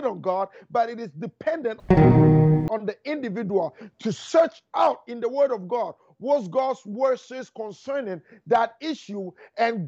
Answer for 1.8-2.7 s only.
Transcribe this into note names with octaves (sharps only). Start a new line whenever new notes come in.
F#3
D#3
B2
D#3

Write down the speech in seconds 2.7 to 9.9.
on the individual to search out in the Word of God what God's word says concerning that issue and